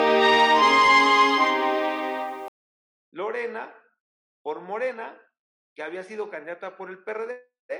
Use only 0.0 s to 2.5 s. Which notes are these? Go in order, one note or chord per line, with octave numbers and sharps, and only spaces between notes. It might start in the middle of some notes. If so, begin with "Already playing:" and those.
Already playing: A#3 D#4 G4
A#5
C#4 G#4 C6
C4 D#4 G4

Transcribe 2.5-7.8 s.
Lorena por Morena, que había sido candidata por el PRD,